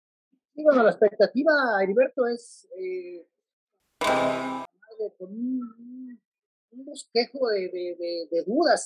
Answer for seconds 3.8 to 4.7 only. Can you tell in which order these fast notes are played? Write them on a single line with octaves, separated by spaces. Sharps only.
E3 G#3 C3